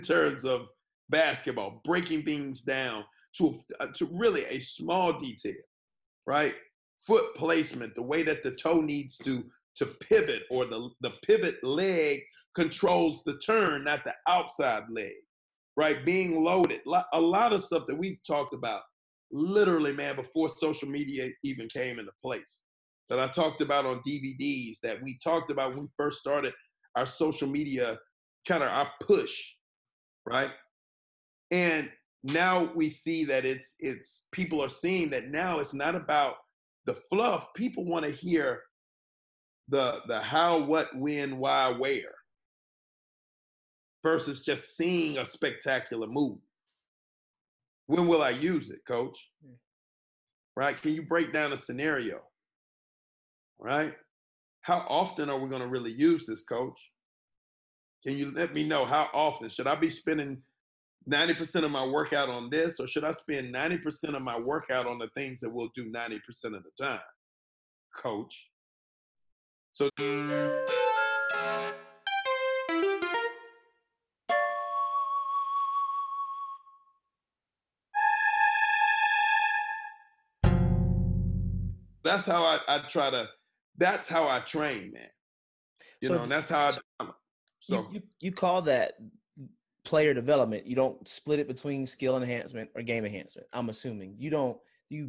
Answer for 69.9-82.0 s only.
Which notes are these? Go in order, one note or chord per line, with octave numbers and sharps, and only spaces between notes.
D3 G#4
C5 D5
A4 B4
C#5 F6
G#4 E5
G5
C5
E4
G4
F4
A#4
D5 F5 C#6
G#5 A5
F#1 B2 F3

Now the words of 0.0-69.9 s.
terms of basketball, breaking things down to, uh, to really a small detail, right? Foot placement, the way that the toe needs to to pivot, or the, the pivot leg controls the turn, not the outside leg, right? Being loaded. A lot of stuff that we've talked about, literally, man, before social media even came into place, that I talked about on DVDs, that we talked about when we first started our social media kind of our push, right? And now we see that it's it's people are seeing that now it's not about the fluff. People want to hear the the how, what, when, why, where, versus just seeing a spectacular move. When will I use it, coach? Hmm. Right? Can you break down a scenario? Right? How often are we going to really use this, coach? Can you let me know how often? Should I be spending 90% of my workout on this, or should I spend 90% of my workout on the things that we'll do 90% of the time? Coach. So